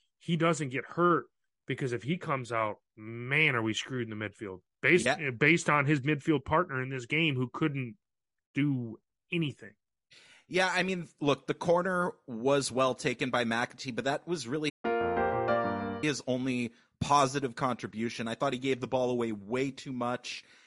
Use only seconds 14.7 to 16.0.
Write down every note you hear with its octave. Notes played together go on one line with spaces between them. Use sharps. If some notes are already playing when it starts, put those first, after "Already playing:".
A#3 F4 A#4
F2
A#3 G4 C5
A#2 G4 C5
A#3 A#4 D5
G2
A#3